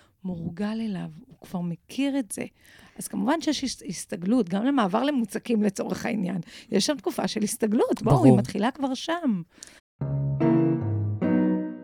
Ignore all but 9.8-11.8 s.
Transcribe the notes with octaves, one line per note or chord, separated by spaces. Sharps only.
C#2
C#3 E3 A#3 E4
G#2
F#3 B3 D#4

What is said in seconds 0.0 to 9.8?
מורגל אליו, הוא כבר מכיר את זה. אז כמובן שיש הס- הסתגלות, גם למעבר למוצקים לצורך העניין. יש שם תקופה של הסתגלות, בואו. היא מתחילה כבר שם.